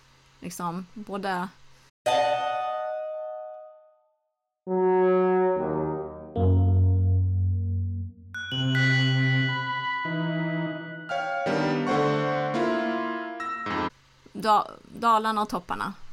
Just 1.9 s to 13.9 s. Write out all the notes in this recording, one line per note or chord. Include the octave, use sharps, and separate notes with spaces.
D#5 F#5 A5
F#3
D#2
F#2 A#3
F#6
C3 F#7
F#6 B6 F#7
B5
E3 D#4
C#5 F5 G5 F6
D#3 G3 B3 D4
D3 A3 C5 F#5 C#6
A#3 E4 F4
E6 A#6
F2 G#2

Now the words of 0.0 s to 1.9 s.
liksom både